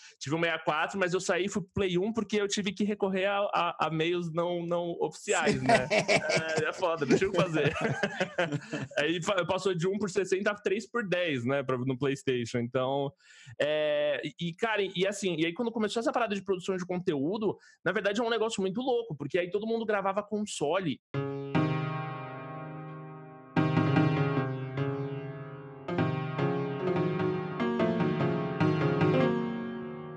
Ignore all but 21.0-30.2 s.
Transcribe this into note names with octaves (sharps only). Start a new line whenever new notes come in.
C#3
C3 D#3
C3 D#3
C3 D#3
C#3
C3 D#3
C#3
C3
C#3
F3
C3 D#3
C#3 F3
F#3
F3
D#3 F#3
D#3 F#3
F#3 A#3
F3 A3
D#3 F#3
C#3 F3
D#3 F#3
C#3 F3
D#3 F#3
C4
F#3 A#3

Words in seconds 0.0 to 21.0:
Tive um 64, mas eu saí fui pro Play 1 porque eu tive que recorrer a, a, a meios não, não oficiais, né? é, é foda, deixa eu fazer. Aí passou de 1 por 60 a 3 por 10, né? Pra, no PlayStation. Então, é, e cara, e assim, e aí quando começou essa parada de produção de conteúdo, na verdade é um negócio muito louco, porque aí todo mundo gravava console.